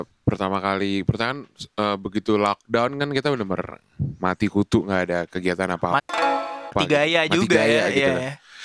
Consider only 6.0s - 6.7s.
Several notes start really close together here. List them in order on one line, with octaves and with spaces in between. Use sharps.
F4 A3 E3 C#4